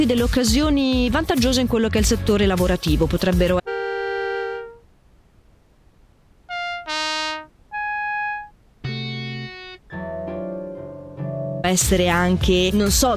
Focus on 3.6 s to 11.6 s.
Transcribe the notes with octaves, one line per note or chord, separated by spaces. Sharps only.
G4 A#4
F5
D#4
G#5
C3 A3 F#4
E2 F#3 G#3 G#6 A6
D4 F4 G4 C5 C#5
F#1 C5
C#3 E3 F#3 D4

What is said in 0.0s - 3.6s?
delle occasioni vantaggiose in quello che è il settore lavorativo. Potrebbero